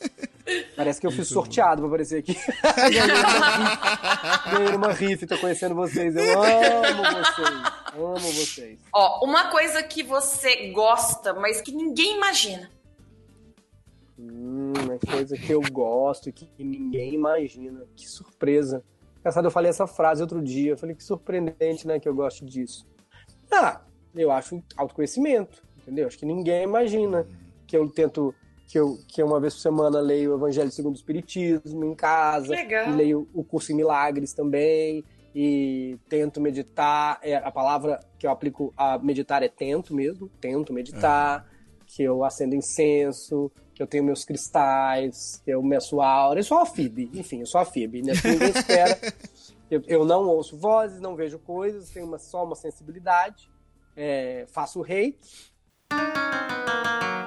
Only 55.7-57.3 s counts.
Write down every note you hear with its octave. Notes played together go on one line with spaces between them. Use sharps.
D4
D#4
C#4
C4
B3
A#3
A#3
F#3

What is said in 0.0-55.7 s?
Parece que eu fui sorteado pra aparecer aqui. Ganhei uma rifa. Uma tô conhecendo vocês. Eu amo vocês. Amo vocês. Ó, uma coisa que você gosta, mas que ninguém imagina. Hum, é coisa que eu gosto e que ninguém imagina. Que surpresa. Engraçado, eu falei essa frase outro dia. Eu falei que surpreendente, né, que eu gosto disso. Ah, eu acho autoconhecimento, entendeu? Acho que ninguém imagina que eu tento, que eu, que uma vez por semana leio o Evangelho segundo o Espiritismo em casa. Legal. Leio o curso em Milagres também. E tento meditar. É, a palavra que eu aplico a meditar é tento mesmo. Tento meditar. Que eu acendo incenso. Que eu tenho meus cristais. Que eu meço a aura. Eu sou a FIB. Enfim, eu sou a FIB. Né? Ninguém espera. Eu, eu não ouço vozes, não vejo coisas, tenho uma, só uma sensibilidade, é, faço hate,